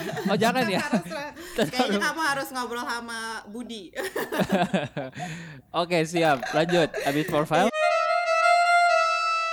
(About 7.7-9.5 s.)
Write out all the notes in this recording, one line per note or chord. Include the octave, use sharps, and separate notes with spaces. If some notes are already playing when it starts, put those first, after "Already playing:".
D#5
F5
E5
F5
E5
F5
F5
E5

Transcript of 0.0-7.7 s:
Oh jangan ya? Harus- kayaknya kamu harus ngobrol sama Budi Oke siap, lanjut. Habis profile.